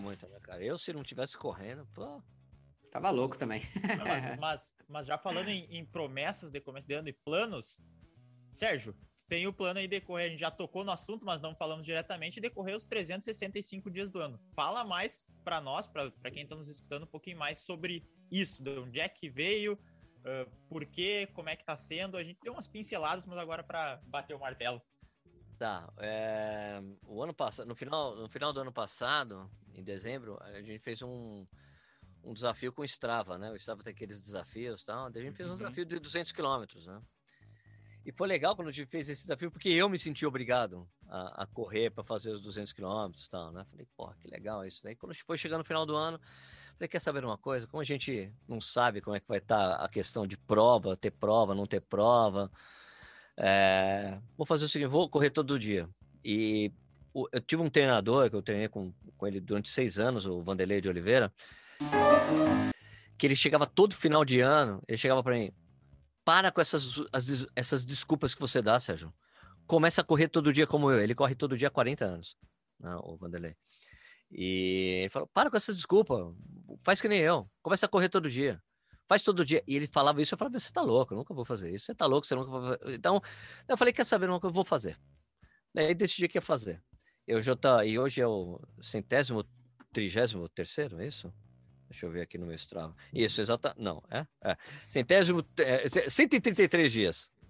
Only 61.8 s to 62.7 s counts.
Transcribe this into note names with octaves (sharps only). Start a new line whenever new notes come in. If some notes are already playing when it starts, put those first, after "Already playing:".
Already playing: D3
G1 G#4
D5
G2 D#5
D#3
D#5
G#1